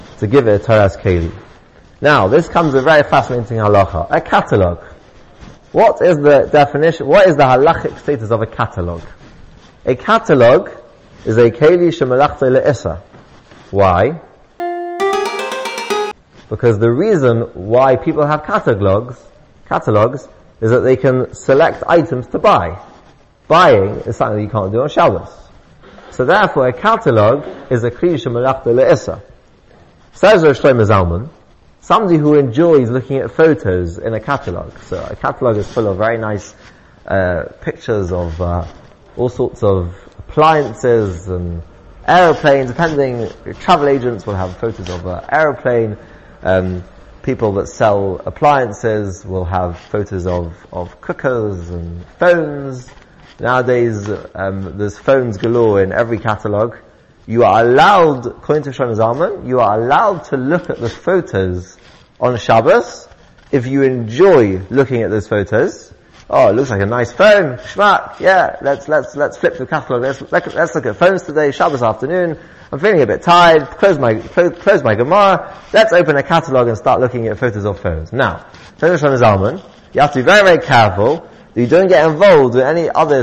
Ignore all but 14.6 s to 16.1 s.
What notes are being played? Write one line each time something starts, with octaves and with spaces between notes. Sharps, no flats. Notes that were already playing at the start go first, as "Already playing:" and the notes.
Already playing: F4
G4
G#4
A#4
C5
C5
A#4
A#4
G#4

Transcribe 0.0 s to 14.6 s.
to give it a teras keli. Now, this comes a very fascinating halacha, a catalogue. What is the definition, what is the halachic status of a catalog? A catalog is a keli shemelachta le'isa. Why?